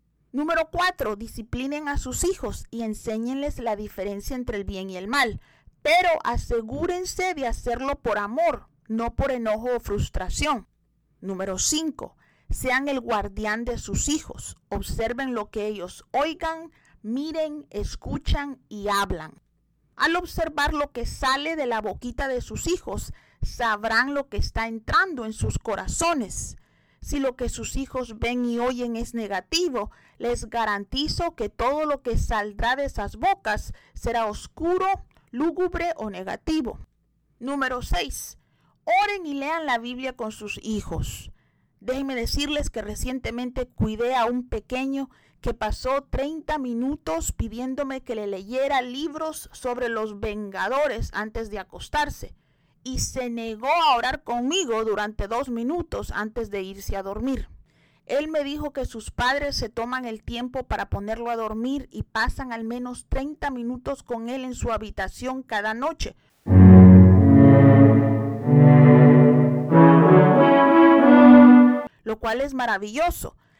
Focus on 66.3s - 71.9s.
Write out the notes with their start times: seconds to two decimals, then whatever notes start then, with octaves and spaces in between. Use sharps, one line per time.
66.48 F#2 A2
67.13 A2 C#3
68.43 B2 D3
69.72 C#3 E3
70.04 D3 F#3
70.37 C#4 E4
70.69 C#4 E4
71.02 B3 D4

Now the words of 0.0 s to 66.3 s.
Número 4. Disciplinen a sus hijos y enséñenles la diferencia entre el bien y el mal, pero asegúrense de hacerlo por amor, no por enojo o frustración. Número 5. Sean el guardián de sus hijos. Observen lo que ellos oigan, miren, escuchan y hablan. Al observar lo que sale de la boquita de sus hijos, sabrán lo que está entrando en sus corazones. Si lo que sus hijos ven y oyen es negativo, les garantizo que todo lo que saldrá de esas bocas será oscuro, lúgubre o negativo. Número 6. Oren y lean la Biblia con sus hijos. Déjenme decirles que recientemente cuidé a un pequeño que pasó 30 minutos pidiéndome que le leyera libros sobre los vengadores antes de acostarse y se negó a orar conmigo durante dos minutos antes de irse a dormir. Él me dijo que sus padres se toman el tiempo para ponerlo a dormir y pasan al menos 30 minutos con él en su habitación cada noche,